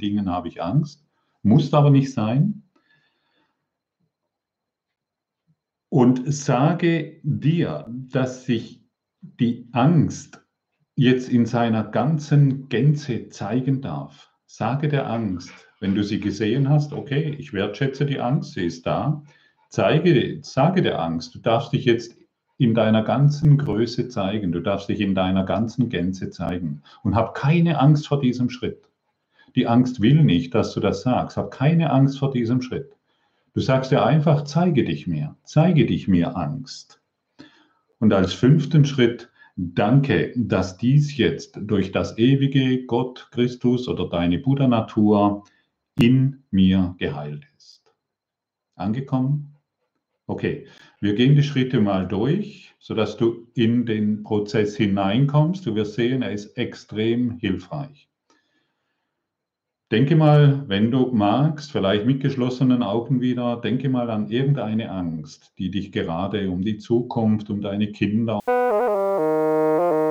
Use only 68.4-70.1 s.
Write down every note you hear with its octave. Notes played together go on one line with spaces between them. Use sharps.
B3
G#3
B3
G#3
G3
D#3
F3
D#3